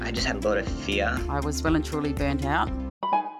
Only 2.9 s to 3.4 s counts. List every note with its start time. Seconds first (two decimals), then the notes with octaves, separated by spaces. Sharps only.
3.03 B5
3.12 D#4 G#4 B4 G#5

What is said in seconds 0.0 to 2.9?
I just had a lot of fear. I was well and truly burnt out.